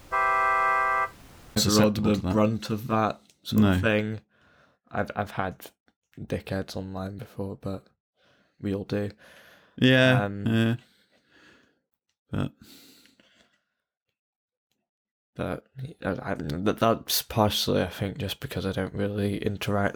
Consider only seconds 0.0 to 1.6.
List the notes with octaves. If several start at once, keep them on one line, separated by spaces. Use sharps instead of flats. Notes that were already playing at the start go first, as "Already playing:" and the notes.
G4 B4 C5 E5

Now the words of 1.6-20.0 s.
susceptible the to that. brunt of that sort No. of thing. I've I've had dickheads online before, but we all do. yeah, Um, yeah. But But I, I, that- that's partially, I think, just because I don't really interact